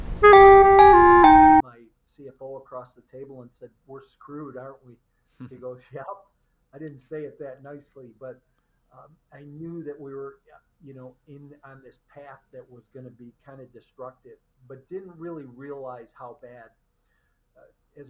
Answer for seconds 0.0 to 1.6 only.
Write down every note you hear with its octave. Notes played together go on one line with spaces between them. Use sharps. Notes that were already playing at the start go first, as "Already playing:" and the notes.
G#4
G4 G5
G4
G#5
F4
D#4 G5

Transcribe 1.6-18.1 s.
my CFO across the table and said, "We're screwed, aren't we?" he goes, "Yep." I didn't say it that nicely, but um, I knew that we were, you know, in on this path that was going to be kind of destructive but didn't really realize how bad. Uh, as